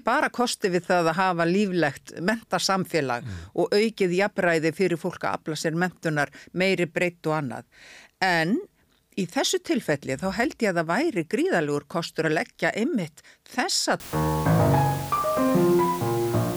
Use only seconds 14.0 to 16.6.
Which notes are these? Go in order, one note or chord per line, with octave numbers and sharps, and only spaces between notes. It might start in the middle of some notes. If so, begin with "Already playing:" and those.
D#2
A1
F#1
G#5
D6
D#5
C4
F3
B5
A#2
A#1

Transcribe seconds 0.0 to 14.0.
bara kosti við það að hafa líflegt mentasamfélag og aukið jafnræði fyrir fólk að afla sér mentunar meiri breytt og annað. En í þessu tilfelli þá held ég að það væri gríðalugur kostur að leggja ymmit þessa